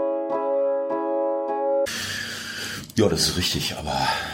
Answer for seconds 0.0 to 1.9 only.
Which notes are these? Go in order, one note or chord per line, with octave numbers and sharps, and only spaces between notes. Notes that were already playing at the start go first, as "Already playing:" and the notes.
Already playing: C#4 E4 G#4
C#4 E4 G#4
C#4 E4 G#4
C#4 E4 G#4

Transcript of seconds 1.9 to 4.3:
Ja, das ist richtig, aber